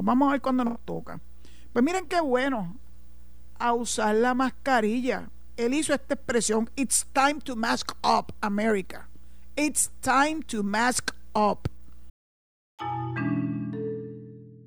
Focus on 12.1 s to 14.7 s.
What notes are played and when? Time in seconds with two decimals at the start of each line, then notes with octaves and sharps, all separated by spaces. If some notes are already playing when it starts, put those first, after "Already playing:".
12.79 F#2 B2 E4 G#5 A5
13.16 E3 G#3 C#4 D4
13.73 A4